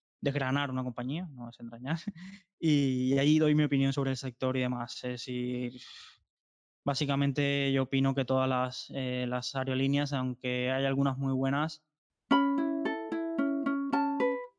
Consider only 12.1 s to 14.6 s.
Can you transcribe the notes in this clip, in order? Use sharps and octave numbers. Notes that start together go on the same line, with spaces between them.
C#4 B5
E4
A4
E4
C#4
C#4
C#4 A5
B4